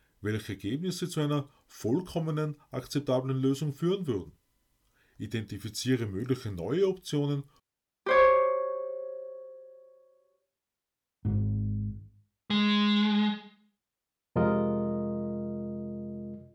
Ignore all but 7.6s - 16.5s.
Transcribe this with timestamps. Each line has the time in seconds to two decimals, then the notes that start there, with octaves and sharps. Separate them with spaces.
8.06 G4 C5 C#5
11.25 G#1 G#2
12.50 G#3
14.36 F2 C3 G#3 F4 A#4 D#5